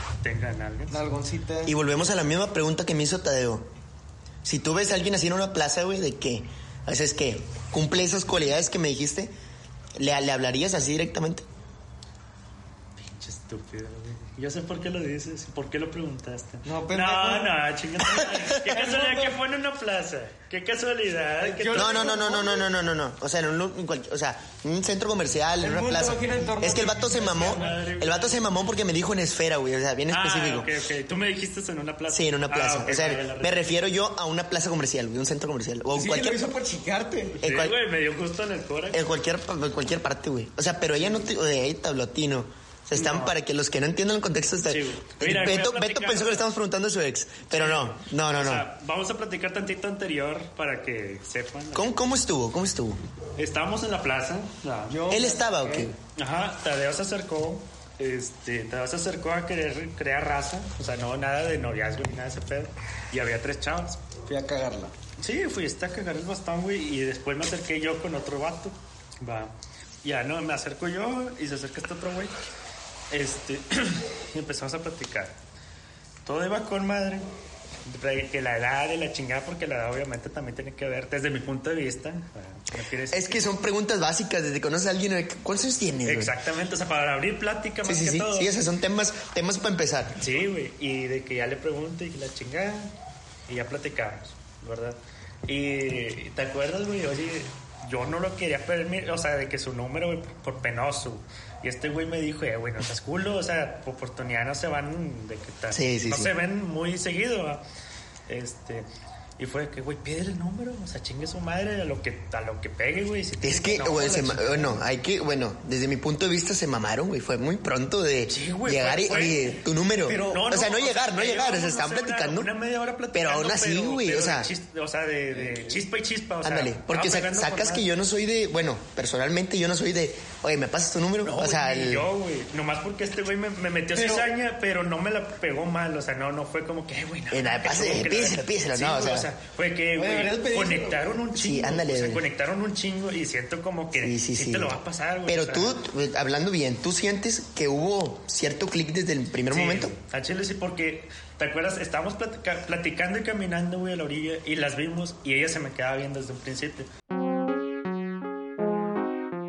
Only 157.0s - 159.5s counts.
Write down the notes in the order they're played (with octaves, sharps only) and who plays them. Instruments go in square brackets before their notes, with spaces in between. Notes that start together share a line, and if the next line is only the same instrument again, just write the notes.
[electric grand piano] F#3 [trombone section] C4
[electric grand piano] C#4 G#4
F#3
C#4 G#4
[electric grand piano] F3 [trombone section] G#3
[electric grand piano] C4 D#4 F#4
F3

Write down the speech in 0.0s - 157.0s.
tenga nalgas. Nalgoncita. Y volvemos a la misma pregunta que me hizo Tadeo. Si tú ves a alguien así en una plaza, güey, ¿de qué? O sea, es que cumple esas cualidades que me dijiste, ¿le, le hablarías así directamente? Estúpido, güey. Yo sé por qué lo dices, por qué lo preguntaste. No, pendejo. No, no, chingate. Qué casualidad que fue en una plaza. Qué casualidad. No, no, no, no, no, no, no, no, no, no. O sea, en un, lu- en cual- o sea, un centro comercial, en una plaza. Es que el vato se mamó. Madre. El vato se mamó porque me dijo en esfera, güey. O sea, bien Ah, específico. ok, ok. Tú me dijiste en una plaza. Sí, en una plaza. Ah, ok, o sea, me re- refiero yo a una plaza comercial, güey, un centro comercial. O en Sí, cualquier, lo hizo por chicarte. en Sí, cual- güey, me dio gusto en el cora. en cualquier, en cualquier parte, güey. O sea, pero ella no te, o sea, ella te habló a ti, ¿no? O Están No. para que los que no entiendan el contexto están. Sí. Mira, Beto. Beto pensó que le estamos preguntando a su ex, pero no, no, no, O no. sea, vamos a platicar tantito anterior para que sepan. ¿Cómo, ¿Cómo estuvo? ¿Cómo estuvo? Estábamos en la plaza. la- ¿Él estaba o qué? Ajá, Tadeo se acercó. Este, Tadeo se acercó a querer crear raza. O sea, no nada de noviazgo ni nada de ese pedo. Y había tres chavas. Fui a cagarla. Sí, fui a cagar el bastón, güey. Y después me acerqué yo con otro vato. Va. Ya no, me acerco yo y se acerca este otro güey. Este, empezamos a platicar. Todo iba con madre. Re- Que la edad de la chingada, porque la edad obviamente también tiene que ver, desde mi punto de vista. no quiere decir- Es que son preguntas básicas. Desde que conoces a alguien, ¿cuántos años tienes? Exactamente, o sea, para abrir plática Sí, más sí, que sí. todo. Sí, o sea, son temas, temas para empezar. Sí, güey. Y de que ya le pregunto y la chingada. Y ya platicamos, ¿verdad? Y te acuerdas, güey, oye, yo no lo quería permitir, o sea, de que su número, güey, por penoso. Y este güey me dijo, eh, güey, no seas culo, o sea, oportunidades no se van, de que ta- Sí, sí, no sí. se ven muy seguido, ¿va? Este. Y fue que, güey, pide el número, o sea, chingue su madre a lo que, a lo que pegue, güey. si Es que, no, güey, la se ma- chingada. bueno, hay que, bueno, desde mi punto de vista se mamaron, güey. Fue muy pronto de Sí, güey, llegar fue- y, fue- oye, tu número. Pero- o sea, no llegar, no llegar, se estaban una- platicando. Una, media hora platicando. Pero aún así, pero- güey, pero o sea- chis- o sea, de, de chispa y chispa. O sea, Ándale, porque sa- sacas que yo no soy de, bueno, personalmente yo no soy de, oye, ¿me pasas tu número? No, o sea, el- yo, güey. Nomás porque este güey me, me metió Pero- cizaña, pero no me la pegó mal. O sea, no, no fue como que, "Eh, güey, no. Eh, pídeselo, pídeselo, no, o güey, sea. fue que, güey, conectaron un chingo. ándale, O sea, conectaron un chingo y siento como que Sí, sí, sí. te lo va a pasar, güey. Pero o sea, tú, eh, hablando bien, ¿tú sientes que hubo cierto clic desde el primer Sí, momento? A Chile sí, porque, ¿te acuerdas? Estábamos platica- platicando y caminando, güey, a la orilla y las vimos y ella se me quedaba viendo desde un principio.